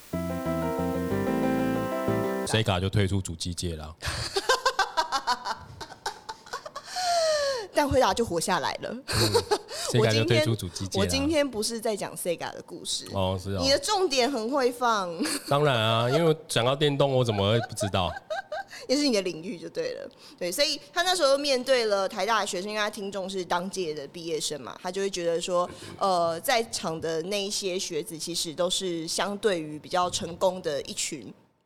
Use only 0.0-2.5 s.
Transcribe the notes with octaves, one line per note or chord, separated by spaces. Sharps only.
F2 E4
C4
E2 E4
A#4
F2 C4
F2 C4
G1 G2 G3
A1 A2 C4
C4
C4
C4
E4
A1 A2 G3
G3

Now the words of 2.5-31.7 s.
Sega 就退出主机界了。但回答就活下来了。我今天。我今天不是在讲 Sega 的故事。哦是哦你，的重点很会放，当然啊，因为我讲到电动，我怎么会不知道？也是你的领域就对了。对，所以他那时候面对了台大的学生，因为他听众是当届的毕业生嘛，他就会觉得说，呃，在场的那一些学子其实都是相对于比较成功的一群